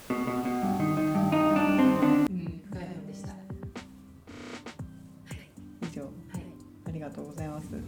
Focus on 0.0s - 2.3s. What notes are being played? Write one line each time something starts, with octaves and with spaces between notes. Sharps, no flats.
B2
B2
B2
G2
D#3
D#3
G2
G2 D#4
G2
D4
G2
C4
D#3
D3 D4